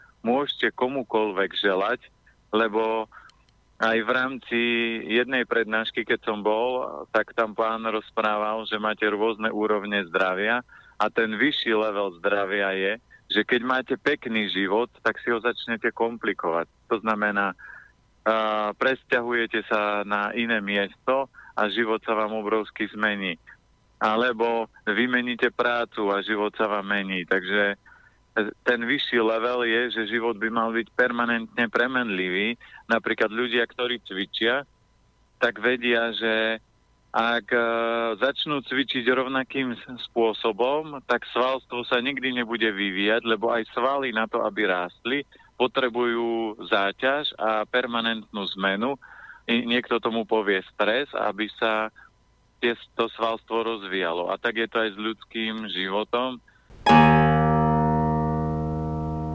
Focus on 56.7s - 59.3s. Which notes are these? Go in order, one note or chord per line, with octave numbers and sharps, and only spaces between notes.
D#2 G#5